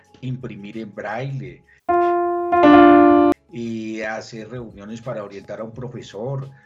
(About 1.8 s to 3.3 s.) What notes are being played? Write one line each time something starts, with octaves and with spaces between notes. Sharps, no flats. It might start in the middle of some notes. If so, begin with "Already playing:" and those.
F4
F4
D4
F4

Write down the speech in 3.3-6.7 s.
y hacer reuniones para orientar a un profesor.